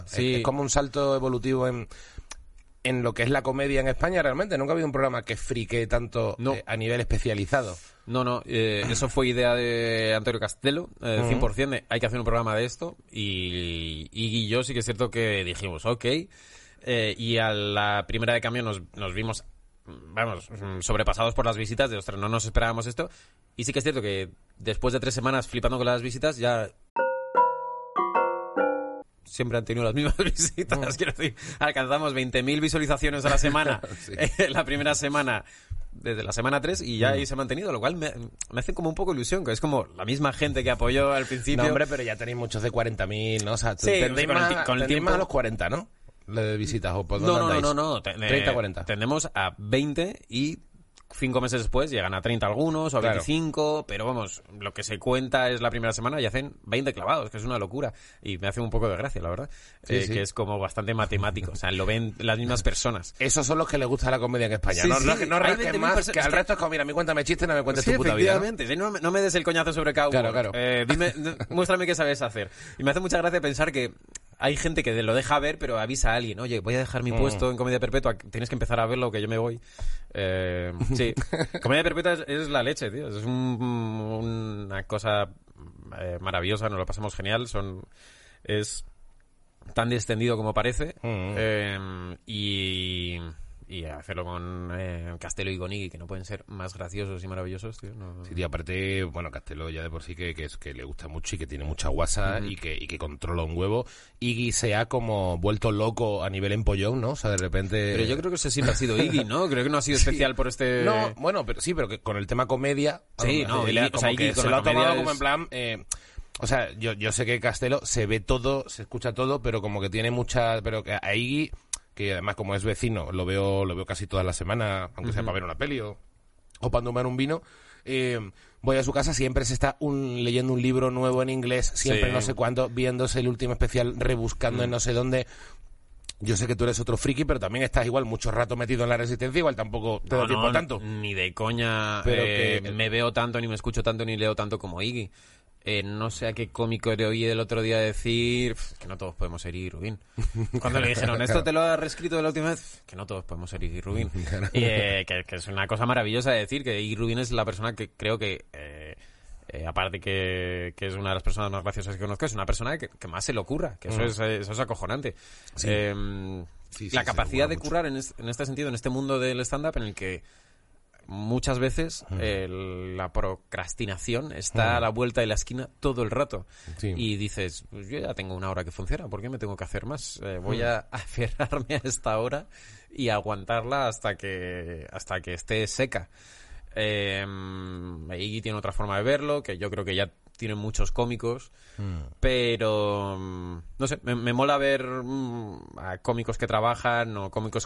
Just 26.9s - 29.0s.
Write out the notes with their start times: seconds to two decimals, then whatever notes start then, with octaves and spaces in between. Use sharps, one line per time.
26.96 C5 A#5
27.35 B4 C5 D#5 B5
27.96 F4 F#5 C#6 D6
28.15 B4 C5 D#5 F#5 A#5 C#6
28.56 D4 B4 C5 D#5 G#5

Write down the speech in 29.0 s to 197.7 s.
siempre han tenido las mismas visitas, quiero decir, alcanzamos 20.000 visualizaciones a la semana, Sí. eh, la primera semana desde la semana 3 y ya ahí se ha mantenido, lo cual me, me hace como un poco ilusión, que es como la misma gente que apoyó al principio. No, hombre, pero ya tenéis muchos de 40.000, ¿no? O sea, Sí, tendréis con el con el tiempo- más a los 40, ¿no? De visitas o por no, no, no, no, no, te- eh, 30, 40. Tendemos a 20 y cinco meses después llegan a 30 algunos o a Claro. 25, pero vamos, lo que se cuenta es la primera semana y hacen 20 clavados, que es una locura. Y me hace un poco de gracia, la verdad. Sí, Eh, sí. Que es como bastante matemático, o sea, lo ven las mismas personas. Esos son los que les gusta la comedia en España. Sí, no, no, no hay rasquen 20.000 más, que al resto es como, mira, a mí cuéntame chistes, no me cuentes tu puta vida. ¿no? No, me- des el coñazo sobre Cow. Claro, claro. Eh, dime, muéstrame qué sabes hacer. Y me hace mucha gracia pensar que hay gente que lo deja ver, pero avisa a alguien. Oye, voy a dejar Mm. mi puesto en Comedia Perpetua. Tienes que empezar a verlo, que yo me voy. Eh, sí. Comedia Perpetua es, es la leche, tío. Es un- una cosa eh, maravillosa. Nos lo pasamos genial. Son... Es tan extendido como parece. Mm. Eh, y, y hacerlo con eh, Castelo y con Iggy, que no pueden ser más graciosos y maravillosos, tío. no- Sí, tío, aparte, bueno, Castelo ya de por sí que, que es que le gusta mucho y que tiene mucha guasa y, que, y que controla un huevo. Iggy se ha como vuelto loco a nivel empollón, ¿no? O sea, de repente... Pero yo creo que ese siempre ha sido Iggy, ¿no? Creo que no ha sido especial por este... No, bueno, pero sí, pero que con el tema comedia. Sí, no, Iggy- o sea, Iggy que con se lo ha tomado como en plan. eh, o sea, yo, yo sé que Castelo se ve todo, se escucha todo, pero como que tiene mucha. Pero que a Iggy, que además como es vecino, lo veo, lo veo casi todas las semanas, aunque sea para ver una peli o, o para tomar un vino. eh, voy a su casa, siempre se está un, leyendo un libro nuevo en inglés, siempre Sí. no sé cuándo, viéndose el último especial, rebuscando en no sé dónde. Yo sé que tú eres otro friki, pero también estás igual mucho rato metido en la resistencia, igual tampoco te da No, tiempo no, tanto. Ni de coña Pero eh, que- me veo tanto, ni me escucho tanto, ni leo tanto como Iggy. Eh, no sé a qué cómico le oí el otro día decir "Pf, que no todos podemos ser Rubin. Cuando le dijeron, ¿esto te lo has reescrito de la última vez? Que no todos podemos ser Rubin. Y, eh, que, que es una cosa maravillosa de decir que Rubin es la persona que creo que... eh, eh, aparte que, que es una de las personas más graciosas que conozco, es una persona que, que más se le ocurra, que eso, Mm. es, eso es acojonante. Sí. Eh, Sí, sí, la capacidad de currar en, es- en este sentido, en este mundo del stand-up en el que muchas veces el- la procrastinación está a la vuelta de la esquina todo el rato. Sí. Y dices, pues yo ya tengo una hora que funciona, ¿por qué me tengo que hacer más? Eh, voy a aferrarme a esta hora y aguantarla hasta que, hasta que esté seca. Eh, Iggy tiene otra forma de verlo, que yo creo que ya tienen muchos cómicos, pero mm, no sé, me, me mola ver mm, a cómicos que trabajan o cómicos